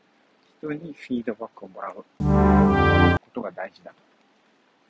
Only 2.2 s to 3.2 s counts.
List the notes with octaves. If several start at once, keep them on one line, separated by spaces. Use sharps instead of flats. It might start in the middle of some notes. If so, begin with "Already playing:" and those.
Already playing: D2 D3 G3
F2 D3 G4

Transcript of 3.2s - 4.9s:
とが大事だと。